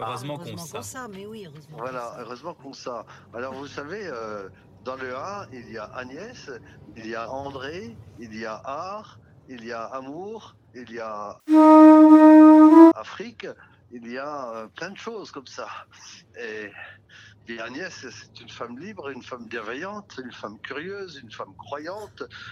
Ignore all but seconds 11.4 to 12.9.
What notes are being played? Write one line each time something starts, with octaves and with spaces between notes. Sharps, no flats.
D#4
D#4
E4